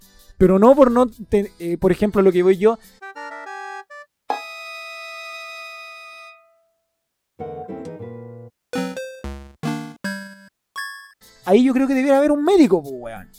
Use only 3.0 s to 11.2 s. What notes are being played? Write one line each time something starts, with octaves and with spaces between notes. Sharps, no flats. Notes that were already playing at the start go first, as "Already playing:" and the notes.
G4 G5
D4 A#4 F6
D4 A#4 E5
G4 G#5
D5
E5 G#5 D#6
E2 D3 A3 A#4 D#5 F#5
D#2 C4 C#4 E4 A4 C5
E3 D#4 G#4 D#5
A#2 F4 F#4 B4
F#3 C4 B4
C5
C#2
D#3 A#3 D4
G3 G6 G#6
C#6 G#6 A6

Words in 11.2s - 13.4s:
ahí yo creo que debiera haber un médico, pues, weón.